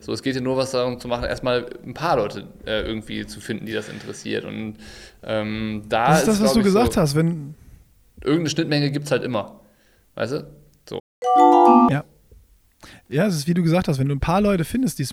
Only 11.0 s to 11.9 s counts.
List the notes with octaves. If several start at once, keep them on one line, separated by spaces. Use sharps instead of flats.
B4 F#5 D6
D4 F4 B4 A5
F4 F5 G5 G#5 A#5 B5
A#3 B3 F5 D6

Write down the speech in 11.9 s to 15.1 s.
Ja. Ja, es ist wie du gesagt hast, wenn du ein paar Leute findest, die es